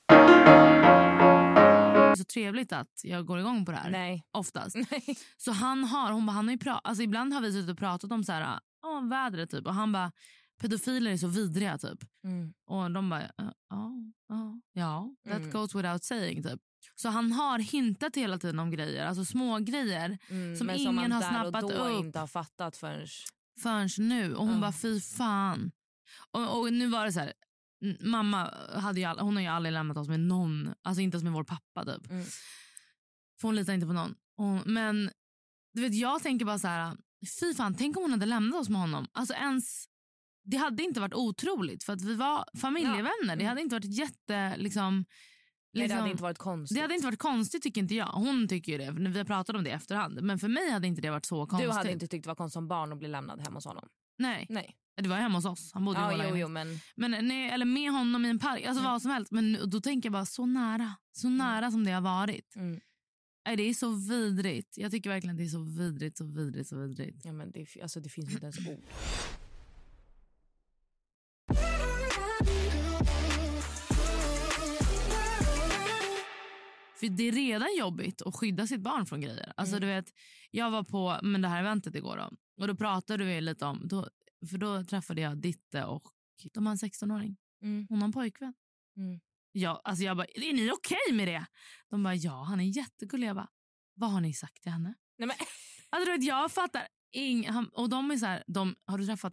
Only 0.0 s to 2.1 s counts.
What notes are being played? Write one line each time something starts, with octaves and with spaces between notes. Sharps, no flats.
D#2 D#3 C#4 D#4
F4
D#2 D#3 C#4 D#4
F2 F3 C#4
F2 F3 C#4
G#2 G#3 C#4 D#4
G#3 C#4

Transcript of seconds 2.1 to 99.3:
är så trevligt att jag går igång på det här. Nej. Oftast. Nej. Så han har, hon bara, han har ju pra- alltså ibland har vi suttit och pratat om så här, åh, vädret typ och han bara, pedofiler är så vidriga typ. Mm. Och de bara, ja, ja, ja, that Mm. goes without saying typ. Så han har hintat hela tiden om grejer, alltså små grejer Mm, Som men ingen man har snappat och då upp. inte har fattat förrän... förrän nu. Och hon Ja. bara, fy fan. Och, och nu var det så här, mm, mamma hade ju, all, hon har ju aldrig lämnat oss med någon, alltså inte ens med vår pappa typ. Mm. För hon litar inte på någon. Och, men du vet, jag tänker bara så här, fy fan, tänk om hon hade lämnat oss med honom. Alltså ens, det hade inte varit otroligt för att vi var familjevänner. Det hade inte varit jätte, liksom, Nej, det liksom- hade inte varit konstigt. det hade inte varit konstigt tycker inte jag. Hon tycker ju det, vi har pratat om det efterhand. Men för mig hade inte det varit så konstigt. Du hade inte tyckt det var konstigt som barn att bli lämnad hemma hos honom? Nej, Nej. Det var hemma hos oss. Han bodde i Ja, vår jo, jo, men... Men nej, eller med honom i en park, alltså Mm. vad som helst. Men då tänker jag bara så nära. Så nära som det har varit. Mm. Nej, det är så vidrigt. Jag tycker verkligen att det är så vidrigt, så vidrigt, så vidrigt. Ja, men det, alltså, det finns inte ens ord. För det är redan jobbigt att skydda sitt barn från grejer. Alltså Mm. du vet, jag var på men det här eventet igår då, och då pratade vi lite om, då, för då träffade jag Ditte och de har en 16-åring. Mm. Hon har en pojkvän. Mm. Ja, alltså jag bara, är ni okej med det? De bara, ja han är jättegullig. Jag bara, vad har ni sagt till henne? Nej, men... Alltså vet, jag fattar ing, han, och de är så här, de, har du träffat